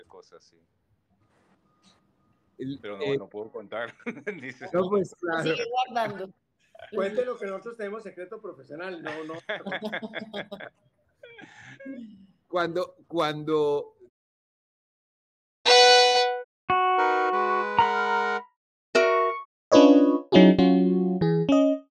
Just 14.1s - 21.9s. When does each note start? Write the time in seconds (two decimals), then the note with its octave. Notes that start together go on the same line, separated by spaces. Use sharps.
15.65 B4 F#5
16.70 F#4
16.98 D#4 A#4 B4
17.33 G#3 B4
17.79 G#3 A#4 F#5 A#5 B5 F6
18.95 F#4 A#4 E5 C#6
19.72 C#4 D4 F4 B4 C#5 D#5
20.32 F#3 C#4 D#4 E4 F#4 G#4
20.59 F#3 C#4 F4 F#4
21.21 E3 G#4
21.49 C#4 D#5